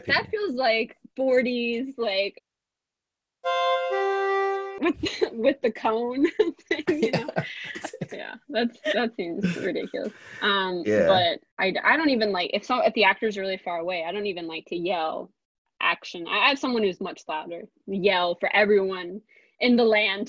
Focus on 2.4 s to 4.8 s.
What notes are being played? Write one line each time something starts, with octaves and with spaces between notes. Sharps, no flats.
C5 F5
G4